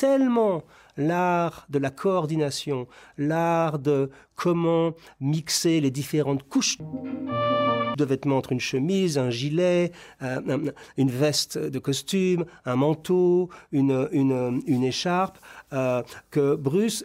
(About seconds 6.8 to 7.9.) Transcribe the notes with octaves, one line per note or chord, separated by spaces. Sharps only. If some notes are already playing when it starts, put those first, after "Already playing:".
Already playing: D#3
C4
C4
A#2 D5
C4
A#3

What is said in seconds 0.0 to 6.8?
tellement l'art de la coordination, l'art de comment mixer les différentes couches